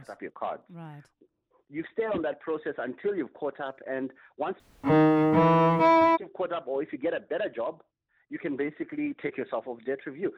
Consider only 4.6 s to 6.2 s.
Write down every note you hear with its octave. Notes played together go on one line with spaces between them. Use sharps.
D#3
E3
E4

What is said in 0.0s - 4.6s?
put up your cards Right. you stay on that process until you've caught up. And once